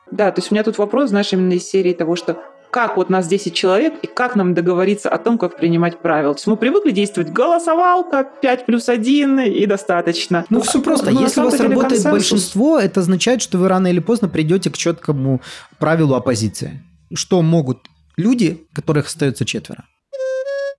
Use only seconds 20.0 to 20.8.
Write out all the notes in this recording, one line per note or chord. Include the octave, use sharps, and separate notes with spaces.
C#5
C5
C#5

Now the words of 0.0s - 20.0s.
Да, то есть у меня тут вопрос, знаешь, именно из серии того, что как вот нас 10 человек, и как нам договориться о том, как принимать правила. То есть мы привыкли действовать голосовалка, 5 плюс 1 и достаточно. Ну, все просто. Но Если у вас работает консенсус... большинство, это означает, что вы рано или поздно придете к четкому правилу оппозиции. Что могут люди, которых остается четверо?